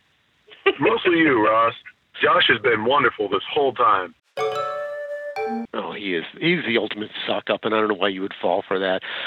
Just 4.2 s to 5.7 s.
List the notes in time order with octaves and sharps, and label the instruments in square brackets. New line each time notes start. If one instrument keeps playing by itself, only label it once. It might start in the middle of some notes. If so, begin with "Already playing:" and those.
[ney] A4 [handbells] C#5 F#5 D6
[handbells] C#5 E6 [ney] D5
[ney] D5
[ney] A4 [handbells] G5
[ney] A#3